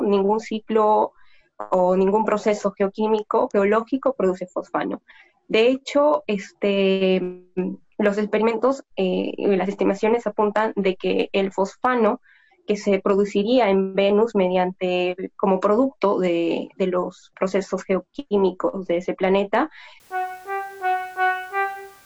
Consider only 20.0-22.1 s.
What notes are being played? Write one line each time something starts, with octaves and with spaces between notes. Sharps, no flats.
F#4
G4
F#4
F#4
G4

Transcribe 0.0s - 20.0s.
Ningún ciclo o ningún proceso geoquímico, geológico produce fosfano. De hecho, este, los experimentos eh, y las estimaciones apuntan de que el fosfano que se produciría en Venus mediante como producto de, los procesos geoquímicos de ese planeta